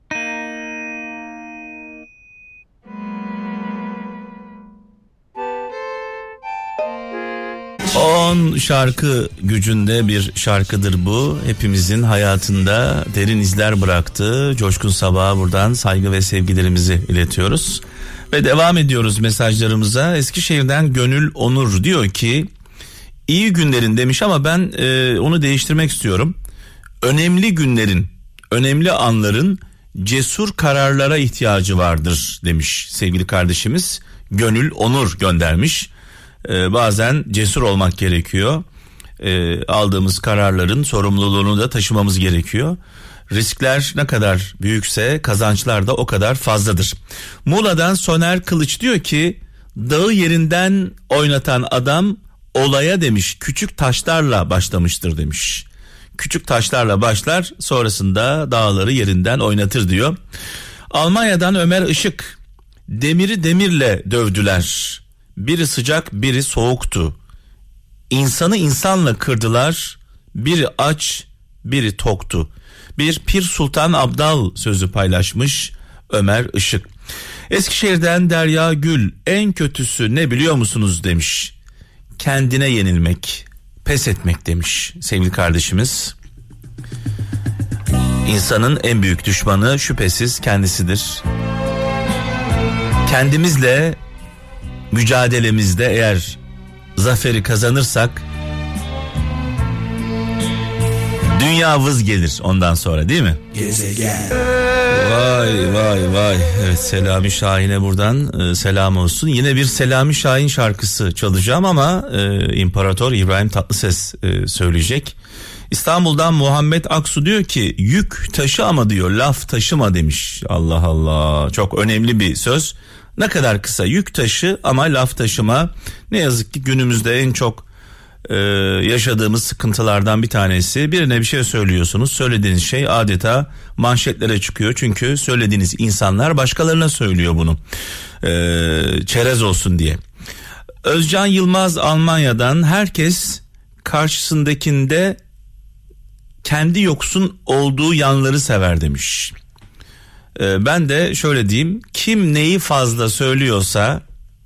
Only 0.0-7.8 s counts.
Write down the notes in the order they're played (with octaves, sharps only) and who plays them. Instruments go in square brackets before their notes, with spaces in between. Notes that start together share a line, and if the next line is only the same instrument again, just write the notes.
[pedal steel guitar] A#3 D#4 [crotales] D#7
[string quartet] F#3 G#3 A#3 B3 B4
[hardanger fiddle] B3 [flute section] G4 A5
[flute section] A4 [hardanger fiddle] C5
[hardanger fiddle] G5 [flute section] A5
[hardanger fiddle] A#3 C5 [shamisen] D#5
[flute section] F4 G#4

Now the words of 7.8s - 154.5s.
10 şarkı gücünde bir şarkıdır bu. Hepimizin hayatında derin izler bıraktı. Coşkun Sabah'a buradan saygı ve sevgilerimizi iletiyoruz. Ve devam ediyoruz mesajlarımıza. Eskişehir'den Gönül Onur diyor ki iyi günlerin demiş ama ben e, onu değiştirmek istiyorum. Önemli günlerin, önemli anların cesur kararlara ihtiyacı vardır demiş sevgili kardeşimiz. Gönül Onur göndermiş. Ee, bazen cesur olmak gerekiyor. Ee, aldığımız kararların sorumluluğunu da taşımamız gerekiyor. Riskler ne kadar büyükse kazançlar da o kadar fazladır. Muğla'dan Soner Kılıç diyor ki dağı yerinden oynatan adam olaya demiş küçük taşlarla başlamıştır demiş. Küçük taşlarla başlar sonrasında dağları yerinden oynatır diyor. Almanya'dan Ömer Işık demiri demirle dövdüler. Biri sıcak biri soğuktu. İnsanı insanla kırdılar. Biri aç biri toktu. Bir Pir Sultan Abdal sözü paylaşmış Ömer Işık. Eskişehir'den Derya Gül en kötüsü ne biliyor musunuz demiş. Kendine yenilmek, pes etmek demiş sevgili kardeşimiz. İnsanın en büyük düşmanı şüphesiz kendisidir. Kendimizle mücadelemizde eğer zaferi kazanırsak dünya vız gelir ondan sonra değil mi? Gezegen. Vay vay vay. Evet Selami Şahin'e buradan e, selam olsun. Yine bir Selami Şahin şarkısı çalacağım ama e, İmparator İbrahim Tatlıses e, söyleyecek. İstanbul'dan Muhammed Aksu diyor ki yük taşı ama diyor laf taşıma demiş. Allah Allah çok önemli bir söz. Ne kadar kısa yük taşı ama laf taşıma ne yazık ki günümüzde en çok e, yaşadığımız sıkıntılardan bir tanesi. Birine bir şey söylüyorsunuz söylediğiniz şey adeta manşetlere çıkıyor. Çünkü söylediğiniz insanlar başkalarına söylüyor bunu e, çerez olsun diye. Özcan Yılmaz Almanya'dan herkes karşısındakinde kendi yoksun olduğu yanları sever demiş. Ee, ben de şöyle diyeyim kim neyi fazla söylüyorsa